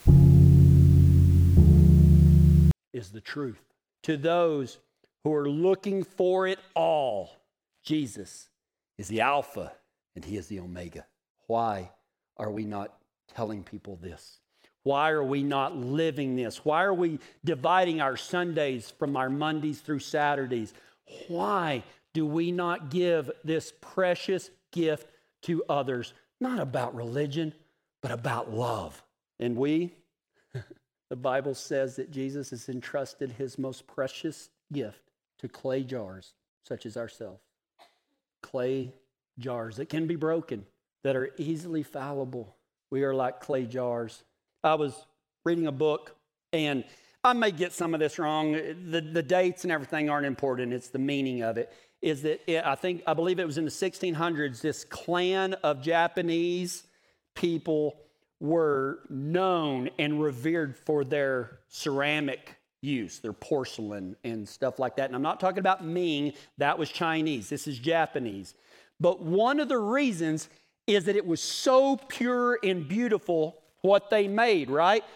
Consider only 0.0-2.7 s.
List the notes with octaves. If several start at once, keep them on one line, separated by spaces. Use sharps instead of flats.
F#1 F2 C#3 F3
D#2 D3 F3 G#3